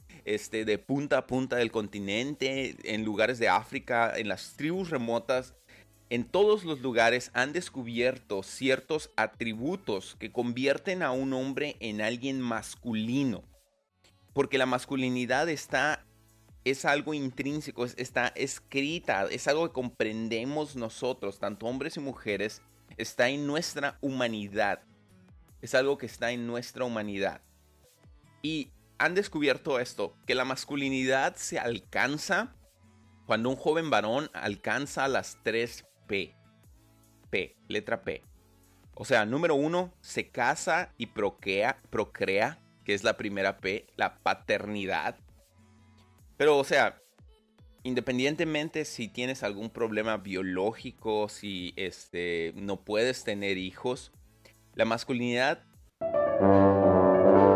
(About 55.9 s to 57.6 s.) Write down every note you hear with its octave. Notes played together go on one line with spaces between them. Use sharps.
E5
D5
C#5
G2 B4
D5
F#2 D5
E5
D5
C#5
G2 B4
A4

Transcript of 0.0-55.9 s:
este, de punta a punta del continente, en lugares de África, en las tribus remotas, en todos los lugares han descubierto ciertos atributos que convierten a un hombre en alguien masculino. Porque la masculinidad está es algo intrínseco, está escrita, es algo que comprendemos nosotros, tanto hombres y mujeres, está en nuestra humanidad. Es algo que está en nuestra humanidad. Y han descubierto esto, que la masculinidad se alcanza cuando un joven varón alcanza las tres P. P, letra P. O sea, número uno, se casa y procrea, procrea, que es la primera P, la paternidad. Pero, o sea, independientemente si tienes algún problema biológico, si este, no puedes tener hijos, la masculinidad